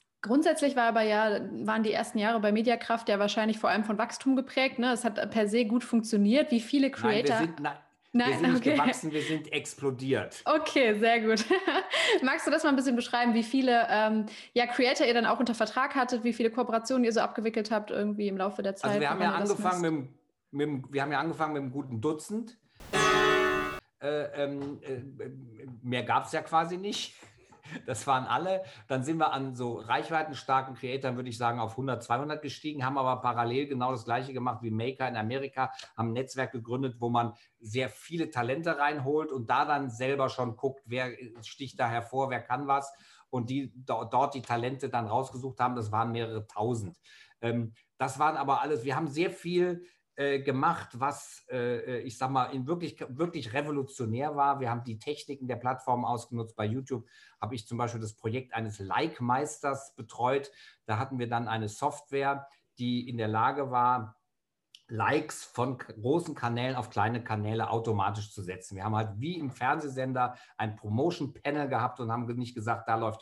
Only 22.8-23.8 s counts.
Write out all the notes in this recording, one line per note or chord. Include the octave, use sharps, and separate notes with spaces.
D3 G#3 F#4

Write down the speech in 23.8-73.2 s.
Äh, ähm, äh, mehr gab es ja quasi nicht. Das waren alle. Dann sind wir an so reichweitenstarken Creatoren, würde ich sagen, auf 100, 200 gestiegen, haben aber parallel genau das Gleiche gemacht wie Maker in Amerika, haben ein Netzwerk gegründet, wo man sehr viele Talente reinholt und da dann selber schon guckt, wer sticht da hervor, wer kann was und die dort die Talente dann rausgesucht haben. Das waren mehrere tausend. Ähm, das waren aber alles, wir haben sehr viel äh, gemacht, was äh, ich sag mal in wirklich wirklich revolutionär war. Wir haben die Techniken der Plattform ausgenutzt. Bei YouTube habe ich zum Beispiel das Projekt eines Like-Meisters betreut. Da hatten wir dann eine Software, die in der Lage war, Likes von großen Kanälen auf kleine Kanäle automatisch zu setzen. Wir haben halt wie im Fernsehsender ein Promotion-Panel gehabt und haben nicht gesagt, da läuft